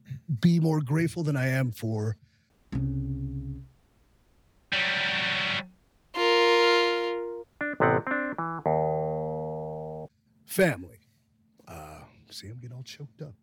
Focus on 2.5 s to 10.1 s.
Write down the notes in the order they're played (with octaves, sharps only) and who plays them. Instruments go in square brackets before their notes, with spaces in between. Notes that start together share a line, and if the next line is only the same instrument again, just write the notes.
[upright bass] C2 C#3
[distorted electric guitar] F#3 G3
[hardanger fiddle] F4 A#4
[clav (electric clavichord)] D4
A1 C3 B3 C4 F#5
C4 D4
E3
D#2